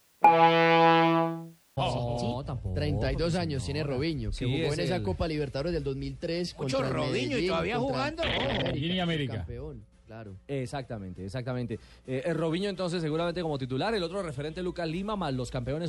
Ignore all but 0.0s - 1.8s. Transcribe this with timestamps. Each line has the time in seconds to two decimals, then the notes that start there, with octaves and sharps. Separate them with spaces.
0.24 E3 G#5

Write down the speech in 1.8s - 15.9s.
No, Sí. tampoco. 32 pues, años tiene señora. Robinho, que Sí, jugó es en esa el- Copa Libertadores del 2003 Mucho Robinho, ¿y todavía contra jugando? y América. Campeón, claro. Exactamente, exactamente. Eh, el Robinho entonces seguramente como titular, el otro referente Lucas Lima, más los campeones